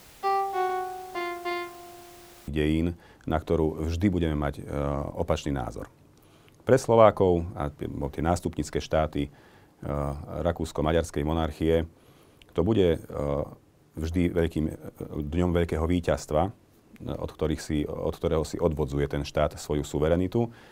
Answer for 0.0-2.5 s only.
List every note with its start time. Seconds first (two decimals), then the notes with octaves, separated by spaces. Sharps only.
0.23 G4
0.54 F#4
1.15 F4
1.45 F4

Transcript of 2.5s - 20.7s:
dejín, na ktorú vždy budeme mať e, opačný názor. Pre Slovákov a tie nástupnické štáty uh, Rakúsko-Maďarskej monarchie to bude uh, vždy veľkým, dňom veľkého víťazstva, od, ktorých si, od ktorého si odvodzuje ten štát svoju suverenitu.